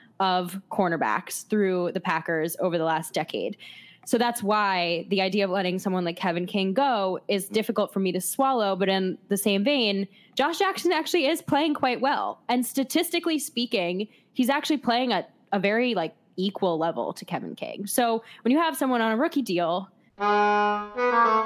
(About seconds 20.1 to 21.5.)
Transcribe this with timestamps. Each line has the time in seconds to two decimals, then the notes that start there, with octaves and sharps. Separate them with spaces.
20.21 G#3
20.97 B3
21.12 A#3
21.24 A3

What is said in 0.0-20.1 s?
of cornerbacks through the Packers over the last decade. So that's why the idea of letting someone like Kevin King go is difficult for me to swallow. But in the same vein, Josh Jackson actually is playing quite well. And statistically speaking, he's actually playing at a very like equal level to Kevin King. So when you have someone on a rookie deal